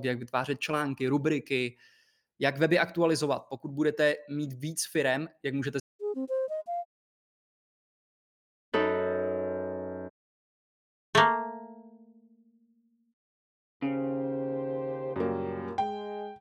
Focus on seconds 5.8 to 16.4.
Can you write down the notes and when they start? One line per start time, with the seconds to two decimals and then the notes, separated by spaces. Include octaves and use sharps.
6.01 G#4
6.15 C4
6.29 C5
6.49 D#5
6.67 F5
8.74 F#2 D#4 A4 B4
11.15 A3 A#3
13.82 D#2 C#3 G4 C5
15.16 F#2 A#2 G3 A#3
15.78 G#3 G5